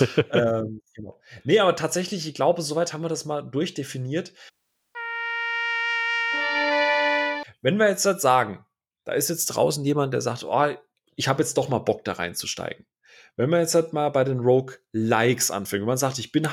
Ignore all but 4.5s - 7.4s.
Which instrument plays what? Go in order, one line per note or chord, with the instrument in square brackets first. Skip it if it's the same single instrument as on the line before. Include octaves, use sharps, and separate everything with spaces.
[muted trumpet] A#4
[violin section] D4 D5
[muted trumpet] B4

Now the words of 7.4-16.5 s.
Wenn wir jetzt halt sagen, da ist jetzt draußen jemand, der sagt, oh, ich habe jetzt doch mal Bock da reinzusteigen. Wenn man jetzt halt mal bei den Rogue Likes anfängt, wenn man sagt, ich bin